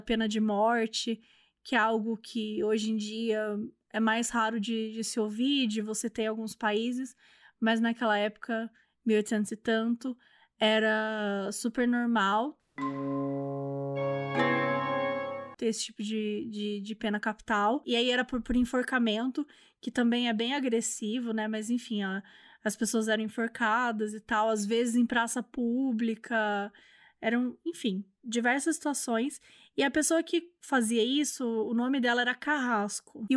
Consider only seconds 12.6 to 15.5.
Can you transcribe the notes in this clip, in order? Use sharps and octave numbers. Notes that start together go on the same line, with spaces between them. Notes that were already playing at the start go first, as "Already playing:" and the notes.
C#3 C#4 C6
G#2 C#5
B3 C4 E4 G#4 B4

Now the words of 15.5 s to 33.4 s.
ter esse tipo de, de, de, pena capital. E aí era por, por enforcamento, que também é bem agressivo, né? Mas enfim, ó, as pessoas eram enforcadas e tal, às vezes em praça pública. Eram, enfim, diversas situações. E a pessoa que fazia isso, o nome dela era Carrasco. E